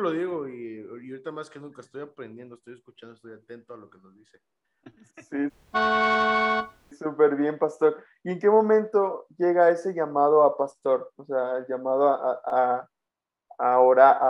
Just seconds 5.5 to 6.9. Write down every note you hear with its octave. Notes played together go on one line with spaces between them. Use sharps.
A3 F#5 C#6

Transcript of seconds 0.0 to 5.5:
lo digo y, y, ahorita más que nunca estoy aprendiendo, estoy escuchando, estoy atento a lo que nos dice. Sí,